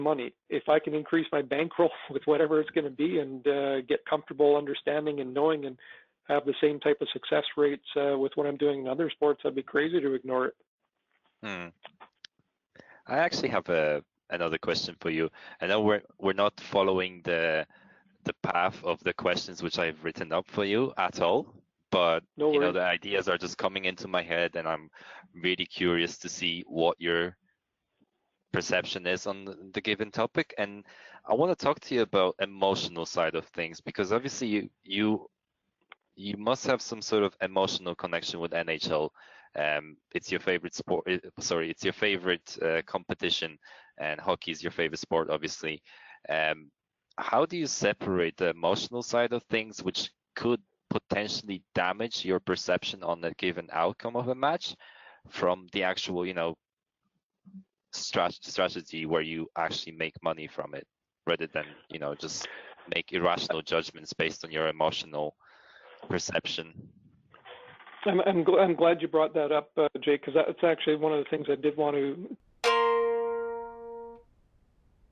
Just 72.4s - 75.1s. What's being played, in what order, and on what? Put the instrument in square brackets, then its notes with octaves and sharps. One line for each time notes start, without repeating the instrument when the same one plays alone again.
[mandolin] A#3 A#4 C6